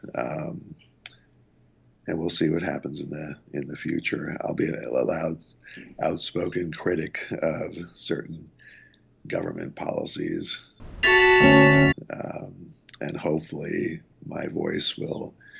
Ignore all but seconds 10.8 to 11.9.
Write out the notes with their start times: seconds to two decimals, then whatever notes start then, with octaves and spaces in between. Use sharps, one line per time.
11.03 F#4 A5 A6 B6 F7
11.40 D2 C#4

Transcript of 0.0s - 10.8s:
um, and we'll see what happens in the in the future. I'll be a loud, outspoken critic of certain government policies,